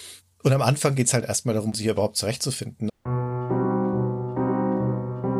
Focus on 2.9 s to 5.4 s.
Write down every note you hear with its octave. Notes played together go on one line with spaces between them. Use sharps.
B2
G3 C4 D#4 F#4
B2
G3 C4 D#4 F#4
B2
G3 C4